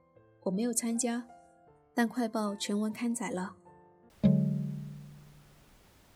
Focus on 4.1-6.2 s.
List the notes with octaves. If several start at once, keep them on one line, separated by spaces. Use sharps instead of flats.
D3 F#3 G#3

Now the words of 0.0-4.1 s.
我没有参加，但快报全文刊载了。